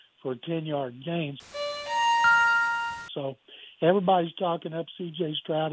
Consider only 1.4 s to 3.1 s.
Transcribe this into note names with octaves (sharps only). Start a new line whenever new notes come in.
D5
A#5
F6